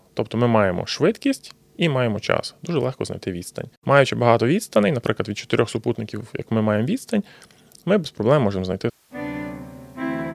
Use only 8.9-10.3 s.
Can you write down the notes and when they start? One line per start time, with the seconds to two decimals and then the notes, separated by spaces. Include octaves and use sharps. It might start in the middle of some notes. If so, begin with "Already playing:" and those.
9.13 D2 C3 F#3 B3 D4
9.96 D2 C3 E3 C4 E4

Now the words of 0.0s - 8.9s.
Тобто ми маємо швидкість і маємо час. Дуже легко знайти відстань. Маючи багато відстаней, наприклад, від чотирьох супутників, як ми маємо відстань, ми без проблем можемо знайти